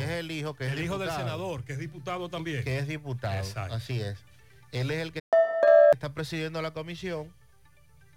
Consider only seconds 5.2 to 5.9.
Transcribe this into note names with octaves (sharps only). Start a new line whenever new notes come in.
E5
D5
E5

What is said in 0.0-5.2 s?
es el hijo que es el hijo del senador, que es diputado también. que es diputado. Exacto. Así es. Él es el que